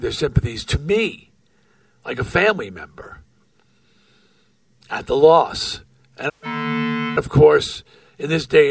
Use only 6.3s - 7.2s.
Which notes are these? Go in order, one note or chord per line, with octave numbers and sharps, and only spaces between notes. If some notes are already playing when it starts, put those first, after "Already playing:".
D3 D#3 A#3 A4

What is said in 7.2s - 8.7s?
of course, in this day